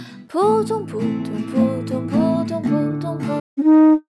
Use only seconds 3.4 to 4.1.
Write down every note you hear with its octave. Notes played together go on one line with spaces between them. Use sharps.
C#4
D#4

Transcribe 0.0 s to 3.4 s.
扑通扑通扑通扑通扑